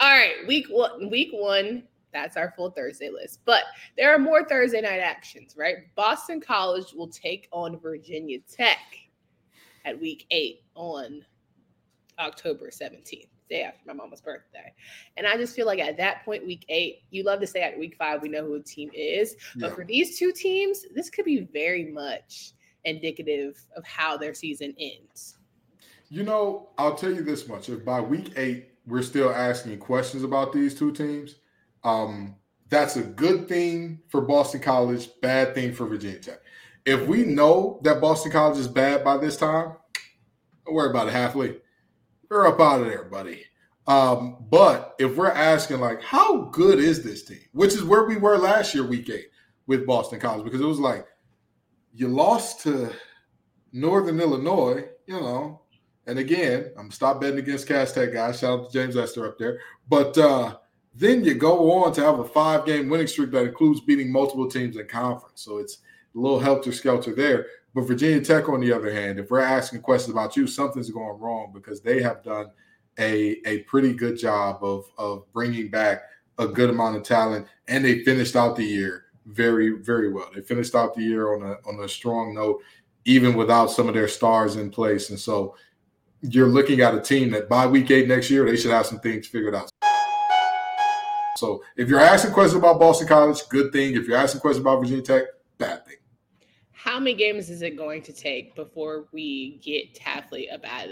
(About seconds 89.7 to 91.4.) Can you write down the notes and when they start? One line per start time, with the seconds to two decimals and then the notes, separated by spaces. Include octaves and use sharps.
89.83 G#5
90.30 F#5
90.78 G#5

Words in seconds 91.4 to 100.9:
So if you're asking questions about Boston College, good thing. If you're asking questions about Virginia Tech. How many games is it going to take before we get Hafley up out of